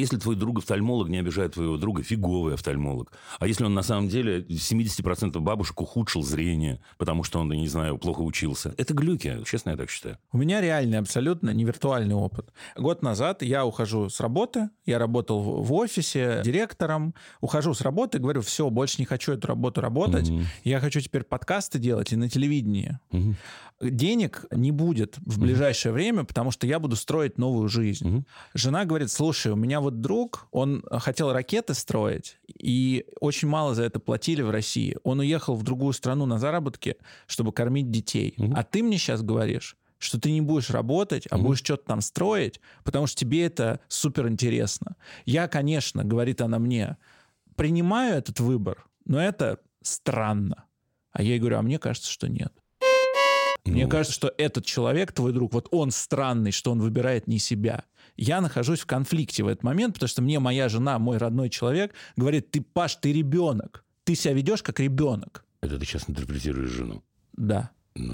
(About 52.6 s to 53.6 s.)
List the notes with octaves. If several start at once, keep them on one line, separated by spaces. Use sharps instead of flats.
C5
C#5 B5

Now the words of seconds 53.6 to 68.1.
Мне Ну. кажется, что этот человек, твой друг, вот он странный, что он выбирает не себя. Я нахожусь в конфликте в этот момент, потому что мне моя жена, мой родной человек, говорит, ты, Паш, ты ребенок. Ты себя ведешь как ребенок. Это ты сейчас интерпретируешь жену. Да. Ну,